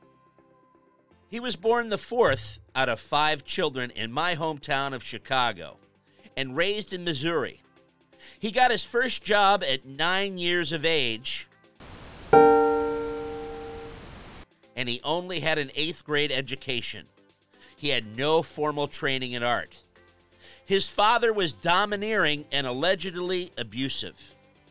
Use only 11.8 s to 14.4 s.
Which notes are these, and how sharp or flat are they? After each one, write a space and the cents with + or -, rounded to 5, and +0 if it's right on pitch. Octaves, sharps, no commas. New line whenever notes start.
D4 -15 A#4 -30 G5 +0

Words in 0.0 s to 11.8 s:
He was born the fourth out of five children in my hometown of Chicago and raised in Missouri. He got his first job at nine years of age,